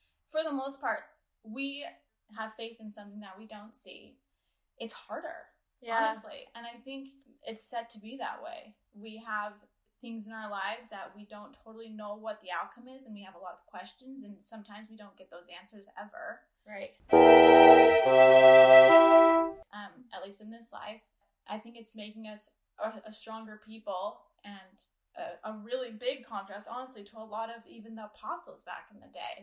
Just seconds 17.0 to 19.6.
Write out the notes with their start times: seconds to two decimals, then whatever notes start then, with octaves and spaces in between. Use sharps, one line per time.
17.13 E2 A#4 E5 G5
18.06 C3 G4 E5
18.89 E4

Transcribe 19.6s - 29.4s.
um, at least in this life. I think it's making us a, a stronger people and a, a really big contrast, honestly, to a lot of even the apostles back in the day.